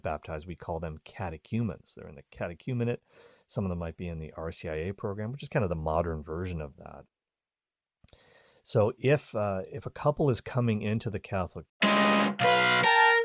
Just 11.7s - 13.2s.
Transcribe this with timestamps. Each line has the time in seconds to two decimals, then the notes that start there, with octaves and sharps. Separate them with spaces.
11.83 D2 G3 G#3 D#5
12.41 B1 B4 F5
12.85 A#4 G5 A5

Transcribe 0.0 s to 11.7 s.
baptized, we call them catechumens. They're in the catechumenate. Some of them might be in the RCIA program, which is kind of the modern version of that. So if uh, if a couple is coming into the Catholic